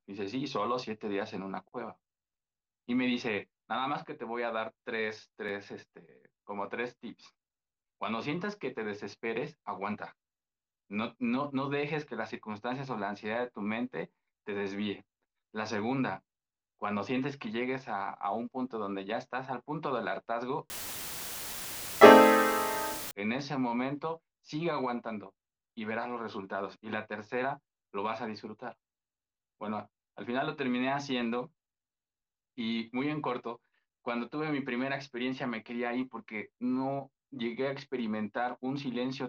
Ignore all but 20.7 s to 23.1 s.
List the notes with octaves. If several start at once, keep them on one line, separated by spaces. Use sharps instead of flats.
A3 C4 D#4 G#4 D5 E5